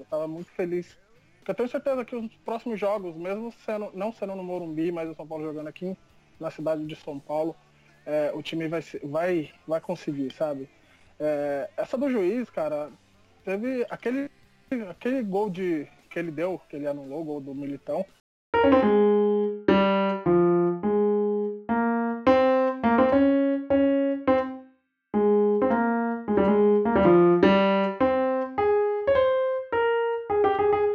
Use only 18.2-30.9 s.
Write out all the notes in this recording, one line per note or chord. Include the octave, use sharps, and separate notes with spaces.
A#4
C#4
C4
G#3
G3
F3
G#3
A#3
C4
A#3
C4
C#4
C#4
C4
G#3
C4
A#3
G#3
G3
G#3
A#3
G3
F3
G3
C4
G#4
C#5
C5
A#4
G#4
G4
G#4
G#4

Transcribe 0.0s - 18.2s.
Eu tava muito feliz eu tenho certeza que os próximos jogos, mesmo sendo, não sendo no Morumbi, mas o São Paulo jogando aqui na cidade de São Paulo, é, o time vai, vai, vai conseguir, sabe? É, essa do juiz, cara, teve aquele, aquele gol de, que ele deu, que ele anulou, o gol do Militão,